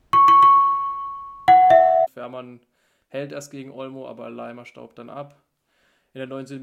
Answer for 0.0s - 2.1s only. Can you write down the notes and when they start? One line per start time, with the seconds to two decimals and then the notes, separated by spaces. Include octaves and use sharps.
0.13 C#6
0.28 C#6
0.43 C#6
1.48 F#5
1.70 E5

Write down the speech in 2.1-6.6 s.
Fährmann hält erst gegen Olmo, aber Leimer staubt dann ab in der 19.